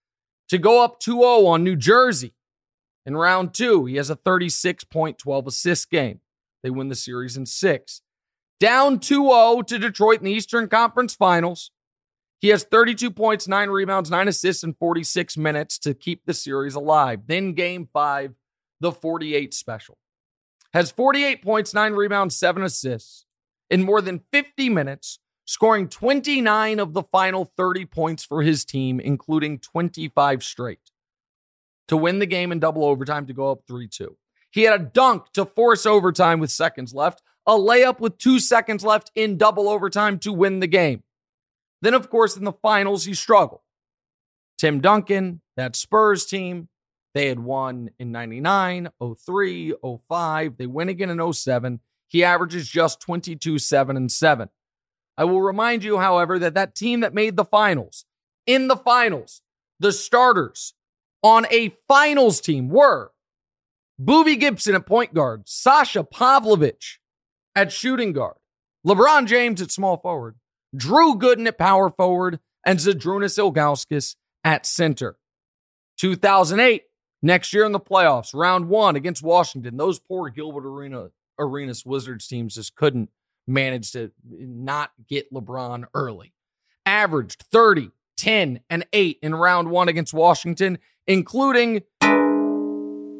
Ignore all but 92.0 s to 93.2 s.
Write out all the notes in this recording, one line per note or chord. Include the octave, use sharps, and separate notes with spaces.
G#3 D4 A#4 B4 E5